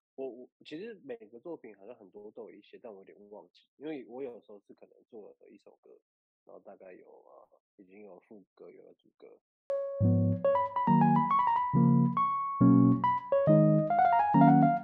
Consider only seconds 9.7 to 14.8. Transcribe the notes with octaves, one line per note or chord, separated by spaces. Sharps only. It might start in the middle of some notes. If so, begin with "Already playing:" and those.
Already playing: C#5
G#2 F3 B3
C#5
B5
B5
D#3 F#3 A#3 A#5
G#5
B5
C#6
B5
A#5
B5
C#3 F3 A#3
C#6
B2 F#3 A#3 C#4
B5
C#5
D#3 G#3 D#4 D#5
F5
F#5
F5
A#5
G#5
D#3 F#3 A#3 C#4 A#5
F5
F#5
F5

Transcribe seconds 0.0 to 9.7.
我我其实每个作品好像很多都有一些，但我有点忘记，因为我有时候是可能做了一首歌，然后大概有啊已经有副歌有了主歌